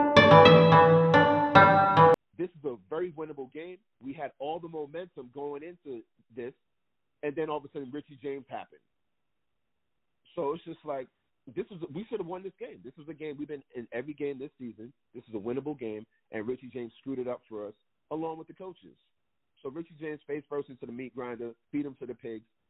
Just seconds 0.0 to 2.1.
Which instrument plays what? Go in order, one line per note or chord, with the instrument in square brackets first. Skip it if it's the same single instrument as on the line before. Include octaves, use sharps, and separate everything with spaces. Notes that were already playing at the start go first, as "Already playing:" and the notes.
Already playing: [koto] D4
D5
E3
E5
E3
D4
G3
E3